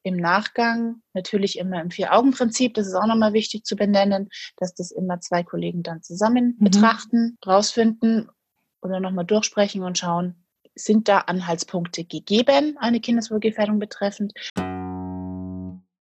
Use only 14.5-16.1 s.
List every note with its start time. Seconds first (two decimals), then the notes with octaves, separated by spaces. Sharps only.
14.57 F#2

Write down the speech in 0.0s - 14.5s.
im Nachgang natürlich immer im Vier-Augen-Prinzip, das ist auch nochmal wichtig zu benennen, dass das immer zwei Kollegen dann zusammen mhm. betrachten, rausfinden oder nochmal durchsprechen und schauen, sind da Anhaltspunkte gegeben, eine Kindeswohlgefährdung betreffend